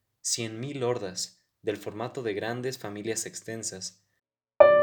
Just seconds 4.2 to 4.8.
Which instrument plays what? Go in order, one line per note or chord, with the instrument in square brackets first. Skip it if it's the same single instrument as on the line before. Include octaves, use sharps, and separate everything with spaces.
[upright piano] D5